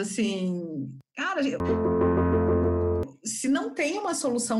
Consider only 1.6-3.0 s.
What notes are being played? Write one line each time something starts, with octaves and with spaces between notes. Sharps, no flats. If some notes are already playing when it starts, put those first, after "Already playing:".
Already playing: F2
A3
F2
F2
F2
A3
F2
A3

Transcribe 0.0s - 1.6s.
assim, cara,